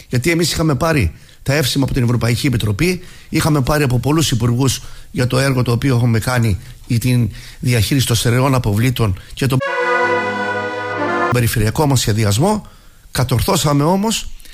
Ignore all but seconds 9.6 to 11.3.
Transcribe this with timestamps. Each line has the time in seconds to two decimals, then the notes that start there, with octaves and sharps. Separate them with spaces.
9.61 C#5
9.67 F3 B4
9.84 B3
10.02 G#2
10.20 G#2
10.37 G#2
10.54 B3
10.72 G#2
10.89 F3
10.97 D4
11.06 B3 F4